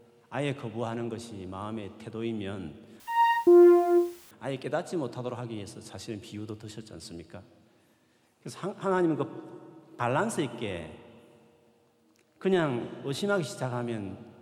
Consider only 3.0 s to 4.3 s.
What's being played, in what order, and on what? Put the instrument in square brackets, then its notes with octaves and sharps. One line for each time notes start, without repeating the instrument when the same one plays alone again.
[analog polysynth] A#5
F4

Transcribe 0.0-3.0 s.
아예 거부하는 것이 마음의 태도이면